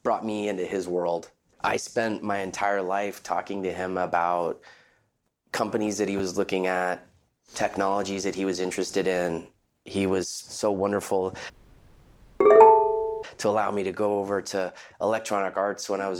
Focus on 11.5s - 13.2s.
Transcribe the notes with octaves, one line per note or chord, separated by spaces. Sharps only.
G4
G#4
E5
A4
A5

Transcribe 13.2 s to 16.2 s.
to allow me to go over to Electronic Arts when I was